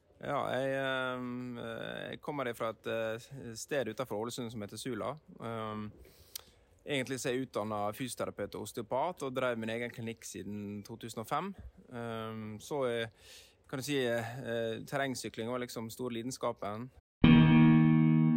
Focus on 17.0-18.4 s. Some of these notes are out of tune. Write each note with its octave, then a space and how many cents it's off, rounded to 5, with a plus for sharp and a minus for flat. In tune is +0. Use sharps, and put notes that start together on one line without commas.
D#3 +25 A#3 +25